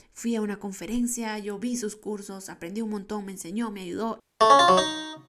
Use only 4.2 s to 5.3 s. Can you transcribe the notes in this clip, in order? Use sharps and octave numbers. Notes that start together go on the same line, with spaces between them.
A3
C#4
F4
F#3
D#4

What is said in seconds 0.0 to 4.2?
fui a una conferencia, yo vi sus cursos, aprendí un montón, me enseñó, me ayudó,